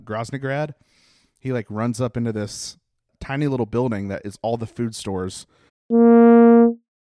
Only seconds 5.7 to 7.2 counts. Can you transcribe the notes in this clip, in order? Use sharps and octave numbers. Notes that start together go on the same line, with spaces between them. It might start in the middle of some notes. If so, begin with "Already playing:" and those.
A#3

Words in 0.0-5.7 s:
Groznygrad. He like runs up into this tiny little building that is all the food stores